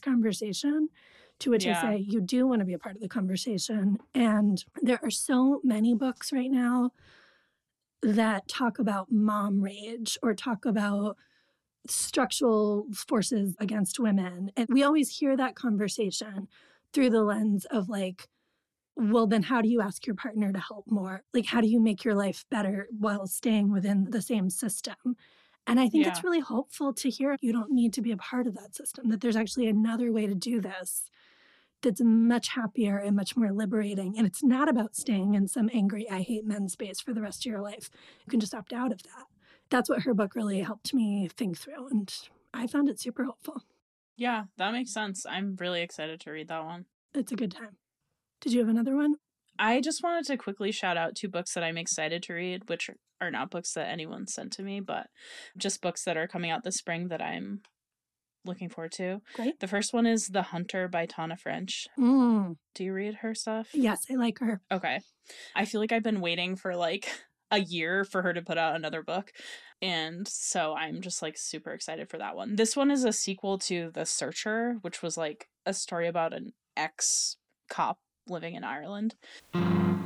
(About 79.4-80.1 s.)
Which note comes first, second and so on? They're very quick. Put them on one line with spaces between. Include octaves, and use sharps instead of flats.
F3 E2 G2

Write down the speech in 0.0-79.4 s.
conversation? To which yeah. I say, you do want to be a part of the conversation. And there are so many books right now that talk about mom rage or talk about structural forces against women. And we always hear that conversation through the lens of like, well, then how do you ask your partner to help more? Like, how do you make your life better while staying within the same system? And I think yeah. it's really hopeful to hear you don't need to be a part of that system, that there's actually another way to do this that's much happier and much more liberating. And it's not about staying in some angry, I hate men space for the rest of your life. You can just opt out of that that's what her book really helped me think through. And I found it super helpful. Yeah, that makes sense. I'm really excited to read that one. It's a good time. Did you have another one? I just wanted to quickly shout out two books that I'm excited to read, which are not books that anyone sent to me, but just books that are coming out this spring that I'm looking forward to. Great. The first one is The Hunter by Tana French. Mm. Do you read her stuff? Yes, I like her. Okay. I feel like I've been waiting for like a year for her to put out another book. And so I'm just like super excited for that one. This one is a sequel to The Searcher, which was like a story about an ex cop living in Ireland.